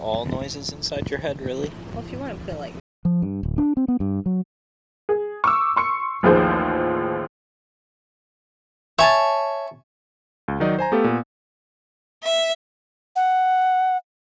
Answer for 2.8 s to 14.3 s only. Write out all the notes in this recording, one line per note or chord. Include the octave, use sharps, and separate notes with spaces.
F3
G2
D1
D4
C4
B3
G2
F#3
G#4
C#6 D6 E6
C6 C#6 C#7
A1 D#2 F3 G#4 C5
C#5 E5 G#5 A5
C#2
D#3 F#3 D#4 D5 D#5
C5 G#5 A#5
A3 B3 G4 A4 F5
A#2 B3
E5
F#5